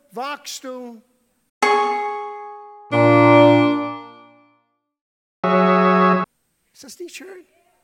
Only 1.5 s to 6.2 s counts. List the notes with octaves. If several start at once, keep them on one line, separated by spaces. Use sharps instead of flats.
G#4 C#6
A#2 D4
F#3 G#4 C#5 E5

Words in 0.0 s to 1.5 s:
Wachstum.